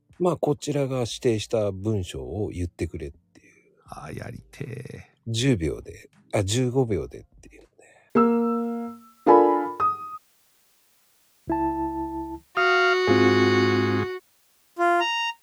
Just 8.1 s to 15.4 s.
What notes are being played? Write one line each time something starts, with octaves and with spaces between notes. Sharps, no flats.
A#3 E6
D4 F4 A4 A#4 G#5 B5
D#6
C#2 E4 A5
F#4 F5 D#6
G#2 C4 F4 G#4
F4
A#5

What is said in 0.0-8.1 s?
まあ、こちらが指定した文章を言ってくれっていう。ああ、やりて10秒で、あ、15秒でっていうね。